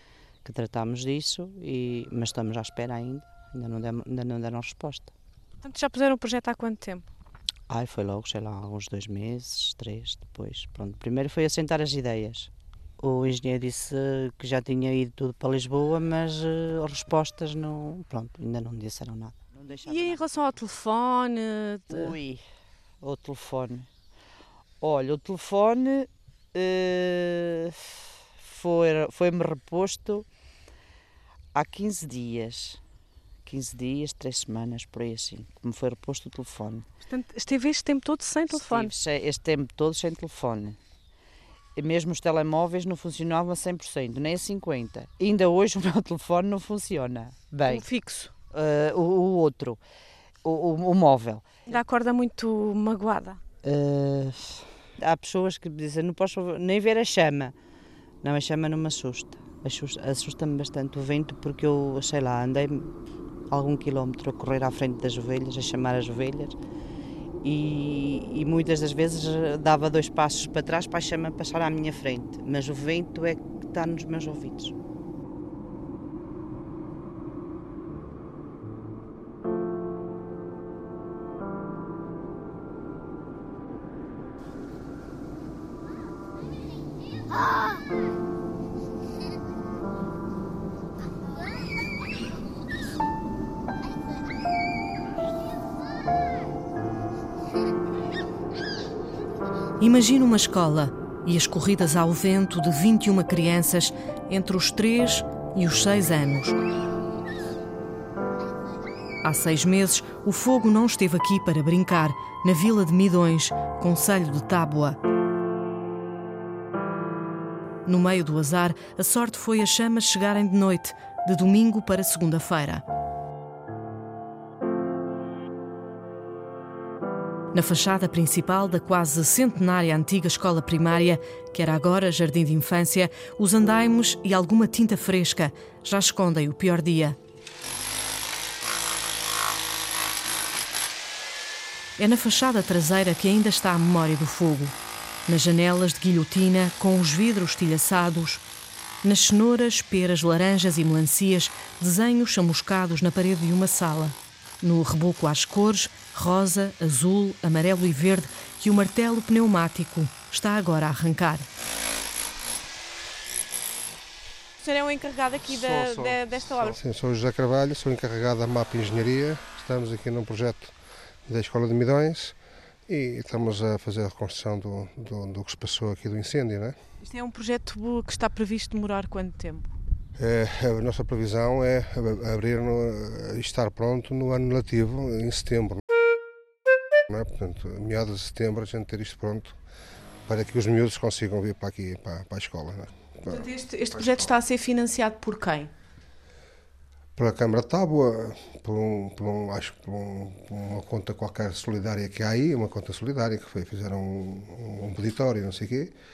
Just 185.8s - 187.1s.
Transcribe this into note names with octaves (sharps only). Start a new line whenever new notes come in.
A#4
C5
D5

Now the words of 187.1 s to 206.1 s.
Né? Portanto, meados de setembro, a gente ter isto pronto para que os miúdos consigam vir para aqui, para, para a escola. Né? Para- este, este projeto está a ser financiado por quem? pela Câmara de Tábua, por, um, por, um, acho, que por, um, por uma conta qualquer solidária que há aí, uma conta solidária que foi, fizeram um, um peditório, não sei o quê.